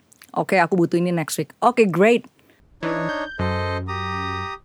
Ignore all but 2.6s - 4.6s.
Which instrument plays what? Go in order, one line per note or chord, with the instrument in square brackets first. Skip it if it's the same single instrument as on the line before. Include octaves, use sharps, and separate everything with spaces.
[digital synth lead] E3 [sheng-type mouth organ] D4 D#4 C#5
[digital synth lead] G6
[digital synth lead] F#2 [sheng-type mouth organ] A4 C5 D#5
[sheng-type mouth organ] G4 A#5 D#6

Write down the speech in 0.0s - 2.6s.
Oke, aku butuh ini next week. Oke, great.